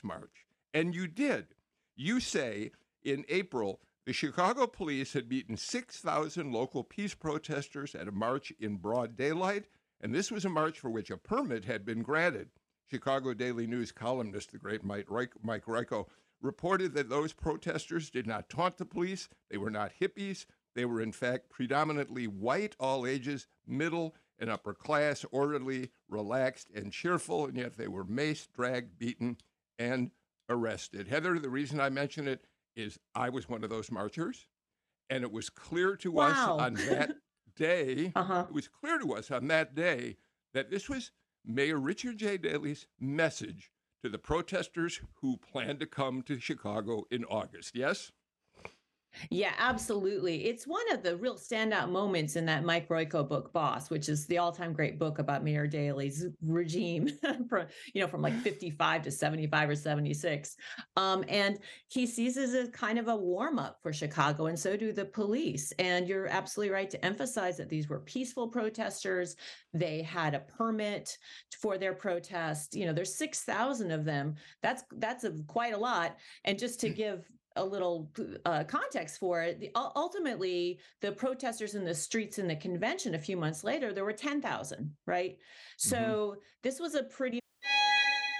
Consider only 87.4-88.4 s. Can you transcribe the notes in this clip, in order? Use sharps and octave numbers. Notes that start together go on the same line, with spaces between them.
G#5 B6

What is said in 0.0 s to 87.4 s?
march. And you did. You say in April, the Chicago police had beaten 6,000 local peace protesters at a march in broad daylight, and this was a march for which a permit had been granted. Chicago Daily News columnist, the great Mike Royko, reported that those protesters did not taunt the police, they were not hippies, they were, in fact, predominantly white, all ages, middle and upper class, orderly, relaxed, and cheerful, and yet they were maced, dragged, beaten, and arrested. Heather, the reason I mention it is I was one of those marchers, and it was clear to wow. us on that day, uh-huh. it was clear to us on that day that this was Mayor Richard J. Daley's message to the protesters who planned to come to Chicago in August. Yes? Yeah, absolutely. It's one of the real standout moments in that Mike Royko book, Boss, which is the all-time great book about Mayor Daley's regime from, you know, from like 55 to 75 or 76. Um, and he sees it as kind of a warm-up for Chicago, and so do the police. And you're absolutely right to emphasize that these were peaceful protesters. They had a permit for their protest. You know, there's 6,000 of them. That's that's a, quite a lot. And just to hmm. give a little uh, context for it, the, ultimately, the protesters in the streets in the convention a few months later, there were 10,000, right? So mm-hmm. this was a pretty